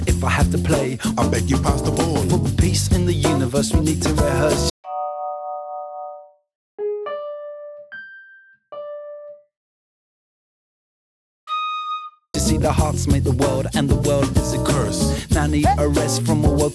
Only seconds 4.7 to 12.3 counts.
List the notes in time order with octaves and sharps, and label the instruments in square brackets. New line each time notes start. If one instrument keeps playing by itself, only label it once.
[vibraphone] D5 E5 F#5 A#5 C#6 D#6
[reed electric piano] G#4
D5
G6
D5
[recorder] D#6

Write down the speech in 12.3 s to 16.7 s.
You see, the hearts made the world, and the world is a curse. Now I need a rest from a world